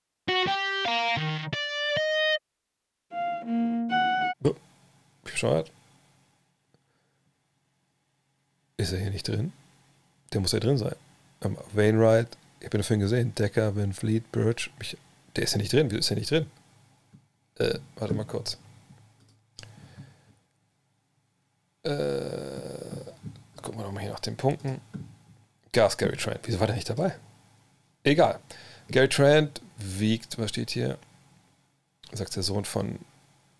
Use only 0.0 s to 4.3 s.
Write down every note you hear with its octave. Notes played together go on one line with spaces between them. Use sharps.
F#4
G4
F5 A#5
D#3
D5
D#5
F5
A#3
F#5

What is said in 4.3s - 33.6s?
Bescheuert. Ist er hier nicht drin? Der muss ja drin sein. Um, Wainwright, ich habe ihn vorhin gesehen. Decker, Van Fleet, Birch. Ich, der ist ja nicht drin. Wieso ist er nicht drin? Äh, warte mal kurz. Äh, gucken wir nochmal hier nach den Punkten. Gas Gary Trent. Wieso war der nicht dabei? Egal. Gary Trent wiegt, was steht hier? Sagt der Sohn von